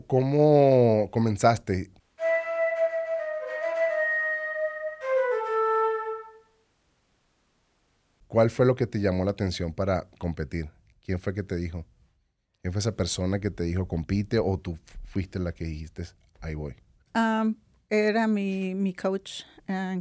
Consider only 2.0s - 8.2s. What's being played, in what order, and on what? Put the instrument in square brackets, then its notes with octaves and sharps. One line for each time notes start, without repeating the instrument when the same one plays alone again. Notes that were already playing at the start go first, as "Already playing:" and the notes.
[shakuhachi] E5
E5
E5
E5
D#5
D#5
C5
D#5
E5
E5
D#5
C5
B4
A4
A4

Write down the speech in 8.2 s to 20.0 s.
¿Cuál fue lo que te llamó la atención para competir? ¿Quién fue que te dijo? ¿Quién fue esa persona que te dijo compite o tú fuiste la que dijiste ahí voy? era mi, mi coach en